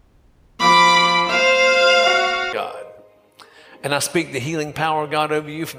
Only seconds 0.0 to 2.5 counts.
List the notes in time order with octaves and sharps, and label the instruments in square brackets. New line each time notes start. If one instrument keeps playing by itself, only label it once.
[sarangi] F3 [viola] B5 D6
[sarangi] C5 [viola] F5
[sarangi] F#4